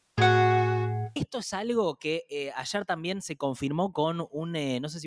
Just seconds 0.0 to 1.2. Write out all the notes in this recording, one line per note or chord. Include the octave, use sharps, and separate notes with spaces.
A2 F#4 G#4 F#5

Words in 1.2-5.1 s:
Esto es algo que eh, ayer también se confirmó con un, eh, no sé si